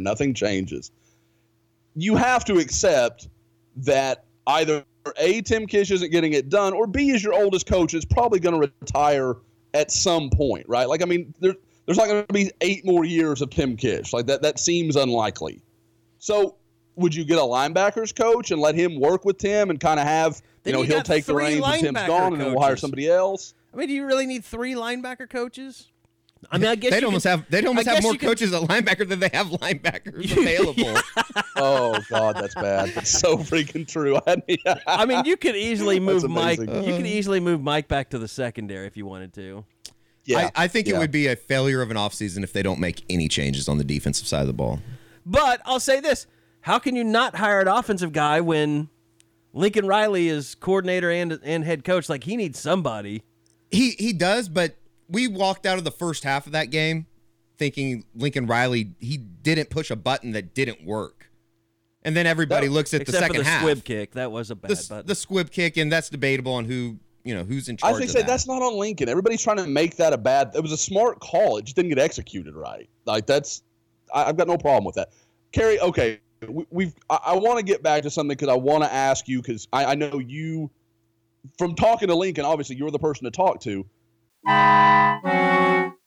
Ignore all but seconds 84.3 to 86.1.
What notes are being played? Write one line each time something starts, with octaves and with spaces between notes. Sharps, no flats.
C#3 G#3 D#4 G5 A5 B5
F3 F#3 C4 C#4 F#4